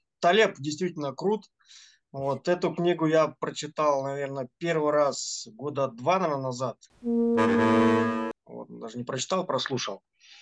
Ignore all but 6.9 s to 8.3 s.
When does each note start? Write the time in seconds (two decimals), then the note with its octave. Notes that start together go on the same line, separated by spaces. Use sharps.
7.05 A#3
7.37 A2
7.47 G2
7.57 A2
7.71 A#3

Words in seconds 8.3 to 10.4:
Вот, даже не прочитал, прослушал.